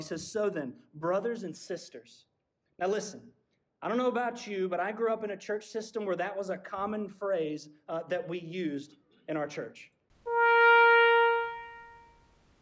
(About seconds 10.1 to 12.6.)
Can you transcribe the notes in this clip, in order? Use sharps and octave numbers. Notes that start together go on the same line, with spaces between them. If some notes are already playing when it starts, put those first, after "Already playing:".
A#4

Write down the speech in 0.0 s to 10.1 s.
He says, So then, brothers and sisters. Now listen, I don't know about you, but I grew up in a church system where that was a common phrase uh, that we used in our church.